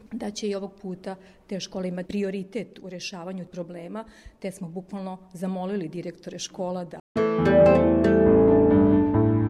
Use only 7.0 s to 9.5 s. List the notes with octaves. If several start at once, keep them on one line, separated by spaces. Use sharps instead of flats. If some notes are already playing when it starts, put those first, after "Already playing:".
E3 A3
E2
G3
E2
C4
A3
E3
G3 A3
A1
D4
G2
D4
A2